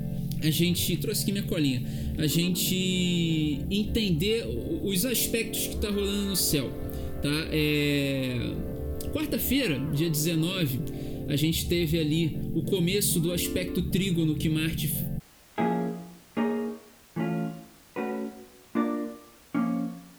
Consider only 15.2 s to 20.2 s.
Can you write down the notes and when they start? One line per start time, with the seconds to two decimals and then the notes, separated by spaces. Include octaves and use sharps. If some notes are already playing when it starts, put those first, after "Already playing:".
15.58 F3 A#3 C#4 E4 G#4
16.37 A#3 D#4 G#4 C#5
17.16 E3 A3 C#4 F4
17.96 A3 C#4 F#4 B4
18.75 A#3 D4 F4 A#4 D5
19.55 F3 A#3 C#4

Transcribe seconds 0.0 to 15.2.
a gente trouxe aqui minha colinha, a gente entender os aspectos que tá rolando no céu, tá? É... Quarta-feira, dia 19, a gente teve ali o começo do aspecto trígono que Marte